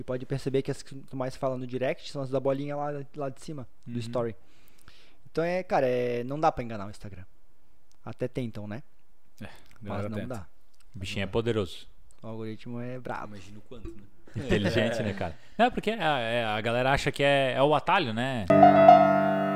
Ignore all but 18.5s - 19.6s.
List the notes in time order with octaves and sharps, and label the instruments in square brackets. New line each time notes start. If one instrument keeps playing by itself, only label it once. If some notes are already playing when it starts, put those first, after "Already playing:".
Already playing: [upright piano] G2 D3 D#5 E5
F5
E5
F5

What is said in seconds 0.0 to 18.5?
E pode perceber que as que tu mais fala no direct são as da bolinha lá, lá de cima, do Uhum. story. Então é, cara, é, não dá pra enganar o Instagram. Até tentam, né? Mas galera não tenta. dá. O bichinho é poderoso. O algoritmo é brabo. Imagina o quanto, né? Inteligente, né, cara? Não, porque a, é, a galera acha que é, é o atalho, né?